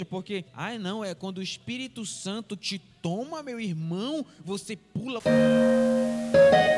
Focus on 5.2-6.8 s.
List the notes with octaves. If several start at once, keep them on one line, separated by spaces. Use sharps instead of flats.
D#3 A#3 C5 D#5
C#5 F5
D#5 F#5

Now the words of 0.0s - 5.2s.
porque, ai não, é quando o Espírito Santo te toma, meu irmão, você pula,